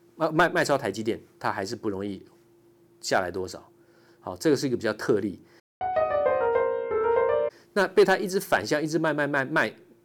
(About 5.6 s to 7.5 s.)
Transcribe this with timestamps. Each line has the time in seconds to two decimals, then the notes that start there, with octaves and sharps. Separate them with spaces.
5.81 F#5
5.96 D#5
6.10 D5
6.26 C5
6.41 A#4
6.55 C5
6.91 A4
7.04 A#4
7.16 C5
7.29 D5